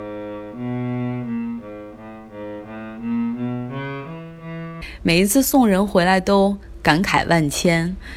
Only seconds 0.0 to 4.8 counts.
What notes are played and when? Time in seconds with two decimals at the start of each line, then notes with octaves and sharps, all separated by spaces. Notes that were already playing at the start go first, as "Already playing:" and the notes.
Already playing: G#2
0.55 B2
1.25 A#2
1.61 G#2
1.95 A2
2.30 G#2
2.65 A2
3.00 A#2
3.35 B2
3.70 C#3
4.05 E3
4.40 E3